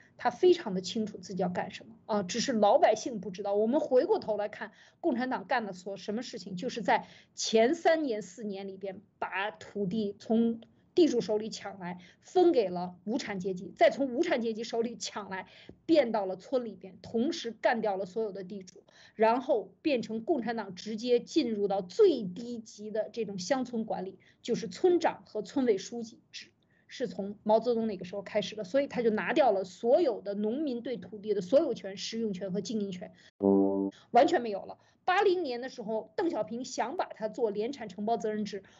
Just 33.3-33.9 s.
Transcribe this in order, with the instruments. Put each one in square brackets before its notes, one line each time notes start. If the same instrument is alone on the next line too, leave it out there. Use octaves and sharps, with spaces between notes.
[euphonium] G2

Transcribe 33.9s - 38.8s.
完全没有了。八零年的时候，邓小平想把它做联产承包责任制，